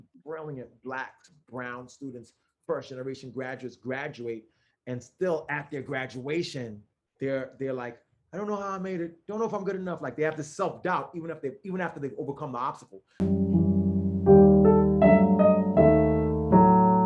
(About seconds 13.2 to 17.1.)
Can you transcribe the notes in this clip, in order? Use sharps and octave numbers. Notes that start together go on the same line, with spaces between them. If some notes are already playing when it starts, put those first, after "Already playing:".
Already playing: F#2 E3 G3
F#2 E3 G3
D#2 D#3 G3 G4
A4
G2 F#3 A3 E5
D#5
D#2 D#3 A3 E5
A2 F#3 A3